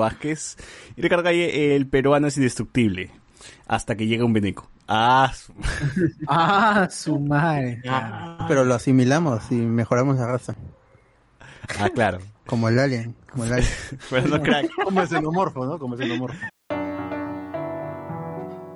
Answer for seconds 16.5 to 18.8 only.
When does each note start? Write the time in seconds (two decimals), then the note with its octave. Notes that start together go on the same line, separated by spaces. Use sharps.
16.70 F#2 D4
16.98 F#2
17.12 D4
17.26 F#2
17.53 G1 E4
17.81 G1
18.09 E3
18.37 F#3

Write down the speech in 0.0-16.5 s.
Vázquez. Y Ricardo Calle, el peruano es indestructible. Hasta que llega un veneco. Ah, su- Ah, su madre. Pero lo asimilamos y mejoramos la raza. Ah, claro. Como el alien. Como el alien. Pero no crack. Como el xenomorfo, ¿no? Como el xenomorfo.